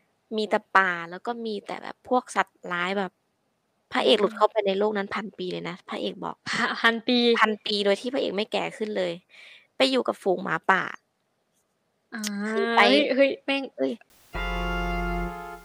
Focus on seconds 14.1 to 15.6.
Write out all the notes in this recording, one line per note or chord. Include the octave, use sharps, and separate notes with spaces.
F#1 F3 F4 F#4 G#4 A4 F5 B5